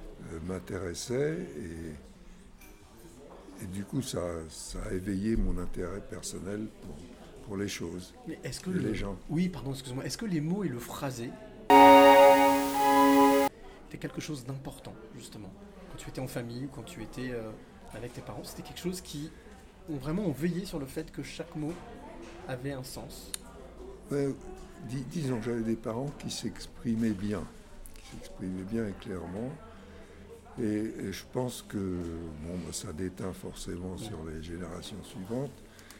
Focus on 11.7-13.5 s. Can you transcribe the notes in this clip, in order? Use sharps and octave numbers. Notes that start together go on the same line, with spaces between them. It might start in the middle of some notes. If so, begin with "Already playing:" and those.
Already playing: C#4 G#4 F#5 A#5
C#4 G#4 G#5 B5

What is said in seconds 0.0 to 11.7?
euh, m'intéressait et, et du coup ça, ça a éveillé mon intérêt personnel pour, pour les choses. Mais est-ce que les gens. Oui, pardon, excuse-moi. Est-ce que les mots et le phrasé